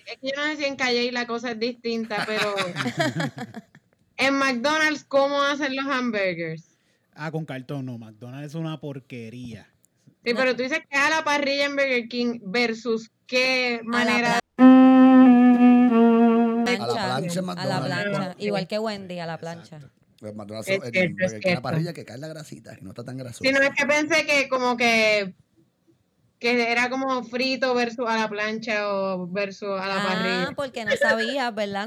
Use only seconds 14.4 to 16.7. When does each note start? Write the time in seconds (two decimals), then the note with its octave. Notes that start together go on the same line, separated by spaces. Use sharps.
14.59 C4
15.26 B3
15.59 B3
15.92 A#3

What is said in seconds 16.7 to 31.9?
de. A la plancha a la plancha. Igual que Wendy, a la plancha. McDonald's Es es Burger King, cierto. la parrilla que cae la grasita y no está tan grasosa. Sí, no es que pensé que como que. Que era como frito versus a la plancha o versus a la Ah, parrilla. porque no sabías, ¿verdad?